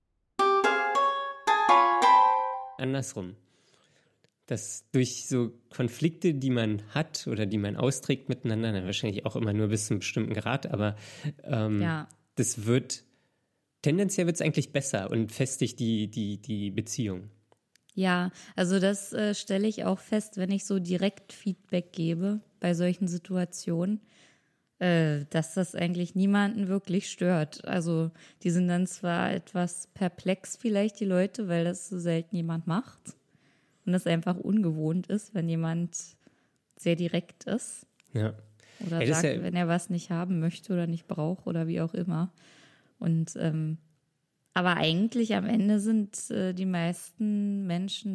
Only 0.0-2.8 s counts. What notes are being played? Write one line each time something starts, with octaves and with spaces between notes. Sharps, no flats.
G4
G#4 C5 F5
C#5
G#4 G#5 A5
F4 C#5 G#5 B5
C5 G5 A5 B5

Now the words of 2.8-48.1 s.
andersrum. Dass durch so Konflikte, die man hat oder die man austrägt miteinander, dann wahrscheinlich auch immer nur bis zu einem bestimmten Grad, aber ähm, Ja. das wird tendenziell wird es eigentlich besser und festigt die, die, die Beziehung. Ja, also das äh, stelle ich auch fest, wenn ich so direkt Feedback gebe bei solchen Situationen, äh, dass das eigentlich niemanden wirklich stört. Also die sind dann zwar etwas perplex vielleicht die Leute, weil das so selten jemand macht und das einfach ungewohnt ist, wenn jemand sehr direkt ist Ja. oder ist sagt, ja- wenn er was nicht haben möchte oder nicht braucht oder wie auch immer. Und ähm, aber eigentlich am Ende sind äh, die meisten Menschen